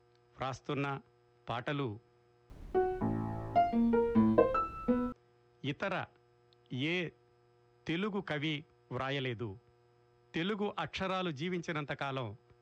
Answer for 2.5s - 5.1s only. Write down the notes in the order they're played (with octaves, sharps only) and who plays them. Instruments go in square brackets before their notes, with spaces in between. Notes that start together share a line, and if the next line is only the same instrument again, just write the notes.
[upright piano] F#4
A1
F5
A#3
A#4
A2
C5
E6
B3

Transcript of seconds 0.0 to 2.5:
వ్రాస్తున్న పాటలు